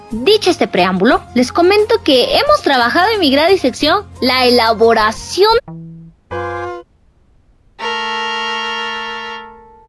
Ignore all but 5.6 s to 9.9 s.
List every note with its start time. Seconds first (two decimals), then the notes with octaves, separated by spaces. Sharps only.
5.68 E3
6.31 F#2 F4 B4 C5 G#5 D6
7.80 A3 A#4